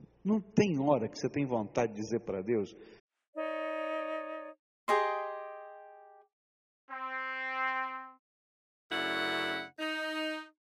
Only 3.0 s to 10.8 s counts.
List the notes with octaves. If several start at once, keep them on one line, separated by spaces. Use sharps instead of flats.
D#4 C#5 D5
G4 G#4 D#5 C6
C4
F#2 C#3 A3 D4 E4 F#5
D#4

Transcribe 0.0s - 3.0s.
Não tem hora que você tem vontade de dizer para Deus: